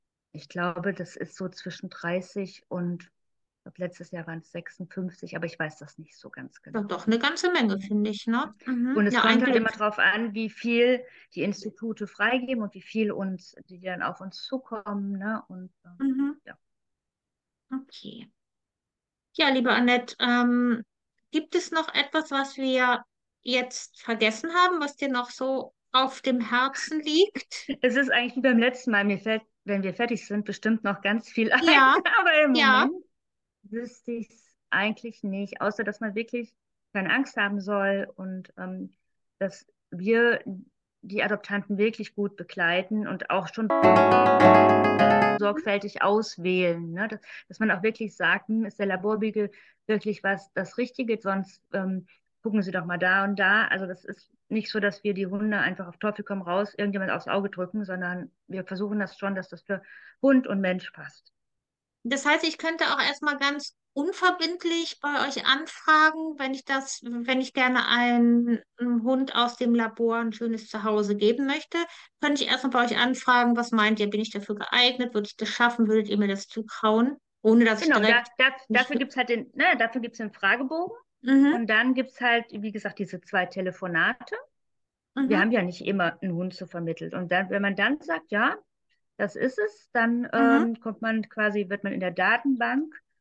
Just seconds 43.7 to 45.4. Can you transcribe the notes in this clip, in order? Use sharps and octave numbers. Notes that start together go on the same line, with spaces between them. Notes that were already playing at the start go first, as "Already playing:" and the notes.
Already playing: C#4 E4
G#2 F#3 A3
C#4
B3
C#4
G#2 F#3 A3 C#4
G#4
G#4
G#4
C#3 G#3 G#4
A4
G#4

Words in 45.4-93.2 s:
sorgfältig auswählen. Ne? Dass, dass man auch wirklich sagt, hm, ist der Laborbeagle wirklich was das Richtige, sonst ähm, gucken Sie doch mal da und da. Also das ist nicht so, dass wir die Hunde einfach auf Teufel komm raus irgendjemand aufs Auge drücken, sondern wir versuchen das schon, dass das für Hund und Mensch passt. Das heißt, ich könnte auch erstmal ganz unverbindlich bei euch anfragen, wenn ich das, wenn ich gerne einen, einen Hund aus dem Labor ein schönes Zuhause geben möchte, könnte ich erstmal bei euch anfragen, was meint ihr, bin ich dafür geeignet, würde ich das schaffen, würdet ihr mir das zutrauen, ohne dass Genau, ich da, direkt da, nicht... dafür gibt es halt den, ne, dafür gibt's den Fragebogen Mhm, und dann gibt es halt, wie gesagt, diese zwei Telefonate. Wir mhm, haben ja nicht immer einen Hund zu vermittelt. Und dann, wenn man dann sagt, ja, das ist es, dann mhm. ähm, kommt man quasi, wird man in der Datenbank